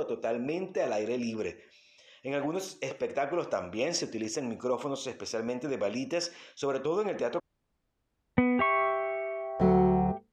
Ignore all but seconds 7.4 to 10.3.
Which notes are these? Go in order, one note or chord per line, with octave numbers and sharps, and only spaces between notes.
B3
G4 E5 C#6
D2 F#3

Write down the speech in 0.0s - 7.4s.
totalmente al aire libre. En algunos espectáculos también se utilizan micrófonos especialmente de balitas, sobre todo en el teatro